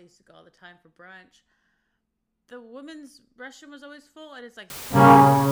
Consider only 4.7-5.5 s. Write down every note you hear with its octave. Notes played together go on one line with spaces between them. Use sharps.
C#3 G3 A#3 C#4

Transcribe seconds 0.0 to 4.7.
I used to go all the time for brunch. The women's restroom was always full, and it's like